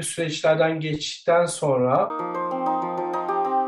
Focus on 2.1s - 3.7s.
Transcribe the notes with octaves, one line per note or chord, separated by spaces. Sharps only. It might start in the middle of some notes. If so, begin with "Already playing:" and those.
Already playing: A#3 D#4
F3
C5
C4
D#4
F3
F3
D#4
G4
C4